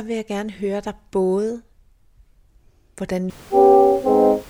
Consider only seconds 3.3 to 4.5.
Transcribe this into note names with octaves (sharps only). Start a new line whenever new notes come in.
B3 C#4 G4
G#2 G#3 B3 C4 D#4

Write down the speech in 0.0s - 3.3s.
vil jeg gerne høre dig både, hvordan